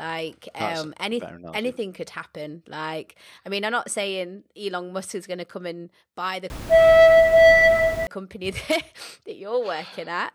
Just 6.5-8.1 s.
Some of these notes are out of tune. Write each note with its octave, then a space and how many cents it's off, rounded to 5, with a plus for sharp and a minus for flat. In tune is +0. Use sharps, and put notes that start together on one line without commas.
E5 -15
E5 -10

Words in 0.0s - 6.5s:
Like, um, any, enough. anything could happen. Like, I mean, I'm not saying Elon Musk is going to come and buy the